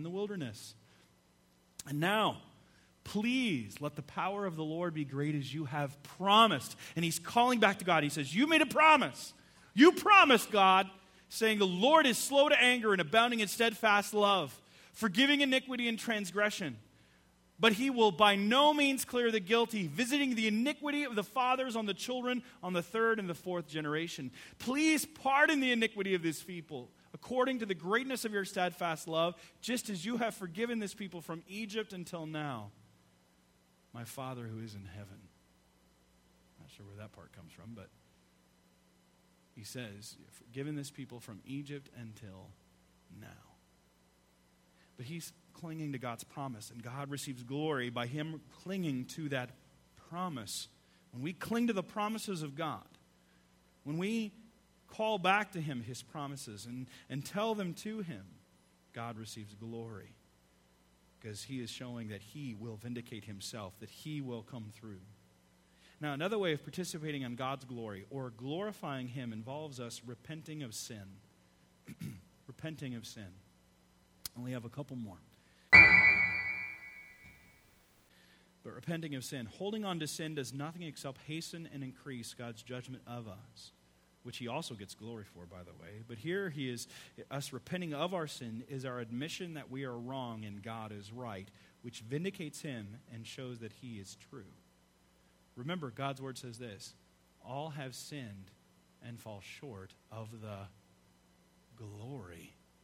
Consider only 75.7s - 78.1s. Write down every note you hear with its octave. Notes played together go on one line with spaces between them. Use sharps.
B6 C#7 D7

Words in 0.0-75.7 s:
the wilderness. And now, please let the power of the Lord be great as you have promised. And he's calling back to God. He says, You made a promise. You promised, God saying, The Lord is slow to anger and abounding in steadfast love, forgiving iniquity and transgression. But he will by no means clear the guilty, visiting the iniquity of the fathers on the children on the third and the fourth generation. Please pardon the iniquity of this people according to the greatness of your steadfast love, just as you have forgiven this people from Egypt until now. My Father who is in heaven. Not sure where that part comes from, but he says, given this people from Egypt until now. But he's clinging to God's promise, and God receives glory by him clinging to that promise. When we cling to the promises of God, when we call back to him his promises and, and tell them to him, God receives glory because he is showing that he will vindicate himself, that he will come through. Now, another way of participating in God's glory or glorifying Him involves us repenting of sin. repenting of sin. Only have a couple more.